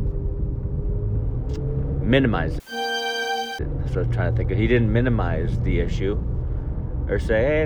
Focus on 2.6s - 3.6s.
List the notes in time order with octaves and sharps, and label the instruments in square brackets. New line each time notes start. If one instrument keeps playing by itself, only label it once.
[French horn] A#3 [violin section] G5 G6